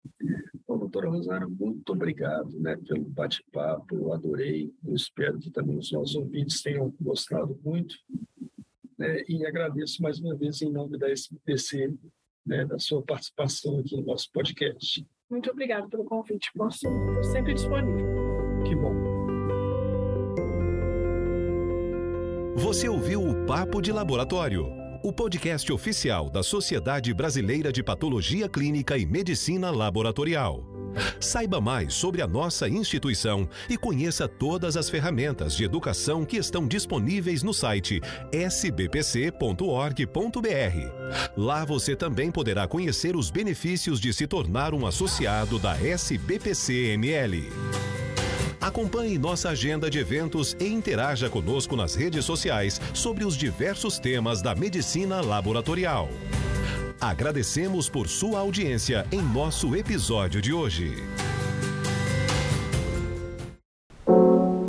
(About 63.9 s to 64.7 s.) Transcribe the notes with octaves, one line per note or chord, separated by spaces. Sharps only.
F#3 A3 C4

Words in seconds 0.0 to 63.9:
Bom, doutora Rosário, muito obrigado né, pelo bate-papo, eu adorei, eu espero que também os nossos ouvintes tenham gostado muito, né, e agradeço mais uma vez em nome da SBPC, né, da sua participação aqui no nosso podcast. Muito obrigado pelo convite, posso, estou sempre disponível. Que bom. Você ouviu o Papo de Laboratório o podcast oficial da Sociedade Brasileira de Patologia Clínica e Medicina Laboratorial. Saiba mais sobre a nossa instituição e conheça todas as ferramentas de educação que estão disponíveis no site sbpc.org.br. Lá você também poderá conhecer os benefícios de se tornar um associado da SBPC-ML. Acompanhe nossa agenda de eventos e interaja conosco nas redes sociais sobre os diversos temas da medicina laboratorial. Agradecemos por sua audiência em nosso episódio de hoje.